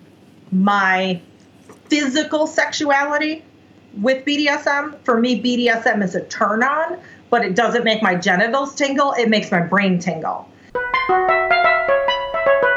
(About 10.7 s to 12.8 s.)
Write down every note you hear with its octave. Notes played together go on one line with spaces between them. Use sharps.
B4
C6
F#4
E5
F5
E5
C#5
B5
E5
C#5
B4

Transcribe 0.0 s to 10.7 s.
my physical sexuality with BDSM. For me, BDSM is a turn on, but it doesn't make my genitals tingle, it makes my brain tingle.